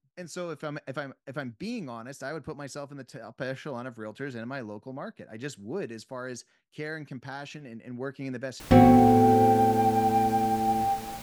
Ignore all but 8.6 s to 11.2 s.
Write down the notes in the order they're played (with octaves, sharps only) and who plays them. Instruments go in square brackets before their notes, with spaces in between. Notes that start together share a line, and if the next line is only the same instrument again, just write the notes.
[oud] A2 C4 F#4 [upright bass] B3 [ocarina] G5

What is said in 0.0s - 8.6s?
and so if I'm if I'm if I'm being honest, I would put myself in the top echelon of realtors in my local market. I just would, as far as care and compassion and, and working in the best